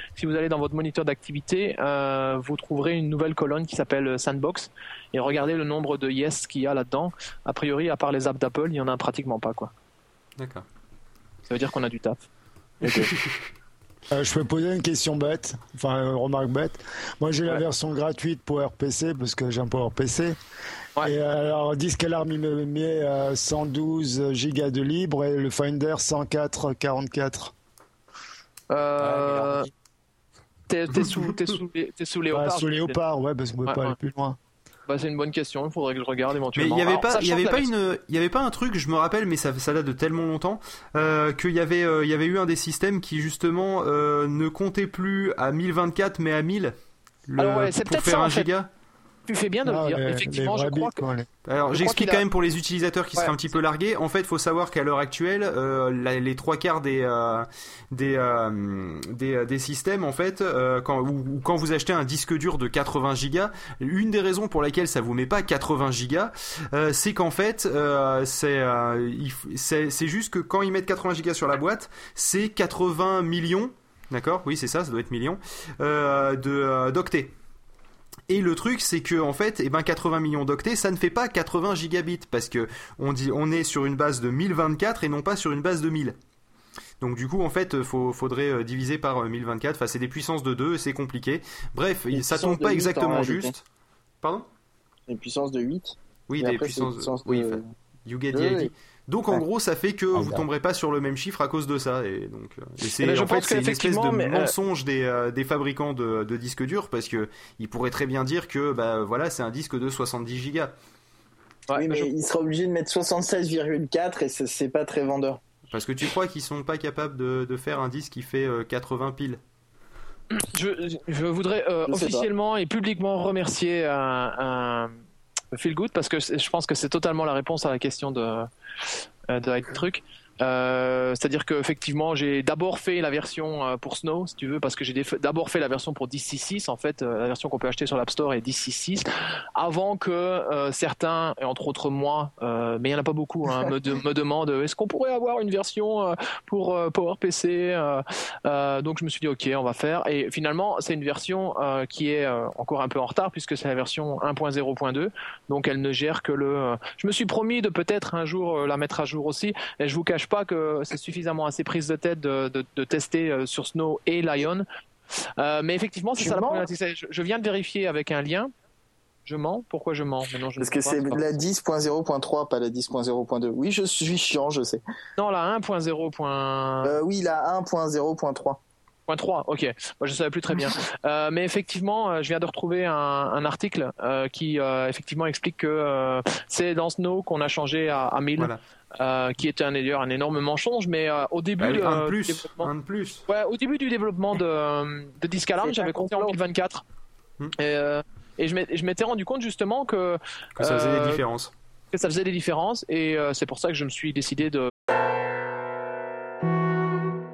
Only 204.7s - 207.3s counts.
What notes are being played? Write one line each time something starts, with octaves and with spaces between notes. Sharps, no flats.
B2 A4 A#4 C5 E5
E3 F#4